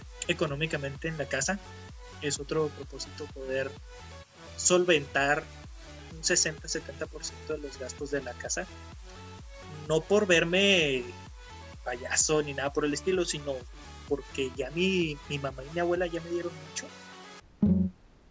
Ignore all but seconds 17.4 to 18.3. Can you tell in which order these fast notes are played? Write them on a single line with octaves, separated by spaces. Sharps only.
G#3 F2 F#3